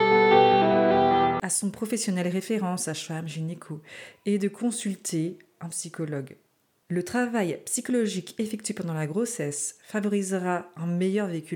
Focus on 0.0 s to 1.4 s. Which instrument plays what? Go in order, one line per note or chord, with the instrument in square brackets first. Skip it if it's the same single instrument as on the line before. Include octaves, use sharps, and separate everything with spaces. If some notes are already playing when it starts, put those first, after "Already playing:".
Already playing: [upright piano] B2 G3 [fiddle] A4
[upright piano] B3
[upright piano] B2 [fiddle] G4
[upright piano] G3
[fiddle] E4
[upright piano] B3
[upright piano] E1 [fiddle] G4
[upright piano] E2